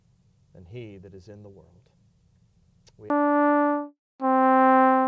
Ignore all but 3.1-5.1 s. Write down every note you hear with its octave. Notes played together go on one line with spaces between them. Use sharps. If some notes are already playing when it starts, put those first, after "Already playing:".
Already playing: D4
C4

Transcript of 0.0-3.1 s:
than he that is in the world. We